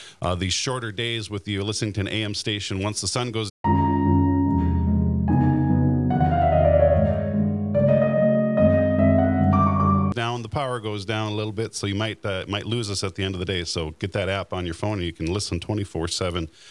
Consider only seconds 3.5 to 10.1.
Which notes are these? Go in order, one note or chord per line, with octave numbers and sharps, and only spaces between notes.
F#2 D#3 G#3 C#4 F4 A#5
F#2 D#3 G#3 C#4 F4
E2 C3 F3 G#3
E2 C3 F3 G#3
F2 C#3 F#3 B3 D#4 G#5
F2 C#3 F#3 B3 D#4
E2 C3 D#3 F#5
F#5
F5
E5
E2 C3 D#3 D#5
D5
C#5
G2 D#3 G#3
G2 D#3 G#3
C#3 F#3 A3 D5
D#5
D#5
C#3 F#3 A3
F#2 D#3 G#3 C4 D#5
F#2 D#3 G#3 C4 E5
F#5
F#2 D3 G3
D6
C#6
F#2 D3 G3 D6